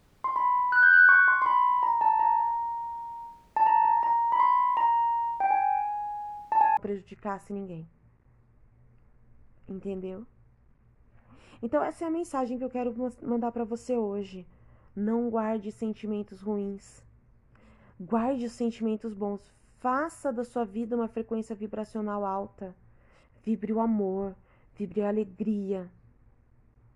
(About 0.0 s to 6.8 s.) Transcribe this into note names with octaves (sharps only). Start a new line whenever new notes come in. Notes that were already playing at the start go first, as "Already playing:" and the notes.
C6
B5
F#6
G6
F#6
C#6
C6
C6
B5
A#5
A5
A#5
A5
A#5
A#5
A#5
B5
C6
A#5
G5
G#5
A5
G#5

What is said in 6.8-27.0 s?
prejudicasse ninguém. Entendeu? Então essa é a mensagem que eu quero mandar para você hoje. Não guarde sentimentos ruins. Guarde os sentimentos bons. Faça da sua vida uma frequência vibracional alta. Vibre o amor, vibre a alegria,